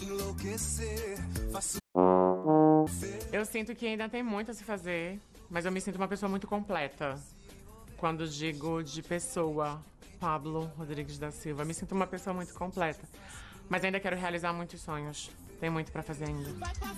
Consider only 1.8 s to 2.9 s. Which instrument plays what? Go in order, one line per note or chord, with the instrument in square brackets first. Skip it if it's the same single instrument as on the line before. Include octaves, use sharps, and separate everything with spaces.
[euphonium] F#2
D#3